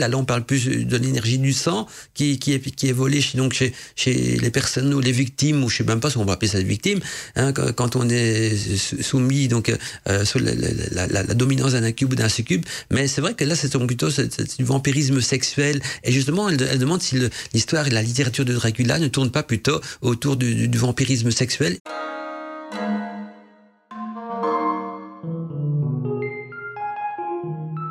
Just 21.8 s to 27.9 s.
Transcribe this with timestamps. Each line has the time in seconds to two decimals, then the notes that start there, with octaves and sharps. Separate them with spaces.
21.86 A#3 C#4 D#4
22.72 G#3 A#3 D4 B4
23.91 A3 C6
24.15 A#3
24.29 G3 A#3 A#4
24.43 D#4 C#5 C6 C#6
25.23 E3
25.50 D3
25.82 B2
26.05 G#4
26.22 C7
26.52 F6
26.76 G#5
26.96 G#5
27.18 F4
27.44 D#3
27.77 E6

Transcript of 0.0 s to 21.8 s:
Là, là, on parle plus de l'énergie du sang qui, qui, est, qui est volée chez, donc chez, chez les personnes ou les victimes, ou je sais même pas si on va appeler ça des victimes, hein, quand on est soumis donc euh, sous la, la, la, la dominance d'un incube ou d'un succube. Mais c'est vrai que là, c'est plutôt du vampirisme sexuel. Et justement, elle, elle demande si l'histoire et la littérature de Dracula ne tournent pas plutôt autour du, du vampirisme sexuel